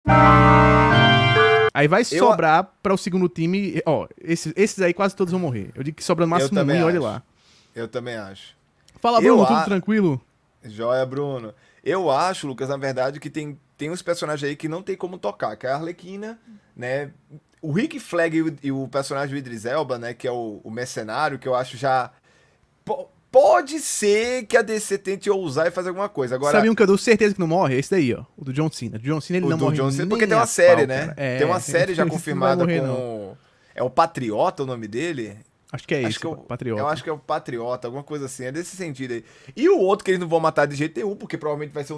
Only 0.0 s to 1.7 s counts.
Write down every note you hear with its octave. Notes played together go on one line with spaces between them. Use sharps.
B1 A3 D4 D#4 G5 E6
C6 D6 B6
A2 C3 F5 G5 G6 G7
A4 D6 F#6 G#6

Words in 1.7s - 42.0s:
Aí vai eu... sobrar para o segundo time. Ó, esses, esses aí quase todos vão morrer. Eu digo que sobra no máximo um e olha lá. Eu também acho. Fala, Bruno, tudo a... tranquilo? Joia, Bruno. Eu acho, Lucas, na verdade, que tem, tem uns personagens aí que não tem como tocar, que é a Arlequina, né? O Rick Flag e o, e o personagem do Idris Elba, né? Que é o, o mercenário, que eu acho já. Pode ser que a DC tente ousar e fazer alguma coisa. Agora, Sabe um que eu dou certeza que não morre? Esse daí, ó. O do John Cena. O John Cena ele o não morre. John Cena, porque tem uma série, né? É, tem uma série já confirmada morrer, com. Não. É o Patriota o nome dele? Acho que é acho que é o Patriota. Eu acho que é o Patriota, alguma coisa assim. É desse sentido aí. E o outro que eles não vão matar de nenhum, porque provavelmente vai ser o